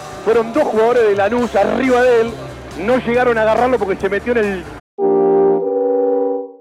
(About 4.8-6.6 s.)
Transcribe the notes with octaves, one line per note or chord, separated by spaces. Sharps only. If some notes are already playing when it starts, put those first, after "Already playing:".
F3 A#3 D4 G4
C#4 G4 A#4 B4